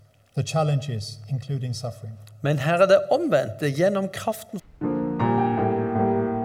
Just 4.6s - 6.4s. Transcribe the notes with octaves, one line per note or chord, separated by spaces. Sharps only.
D3 F3 A#3
A#2 G3 A#3 A#5
G5
A2 G3 A#3
A2 G3 A#3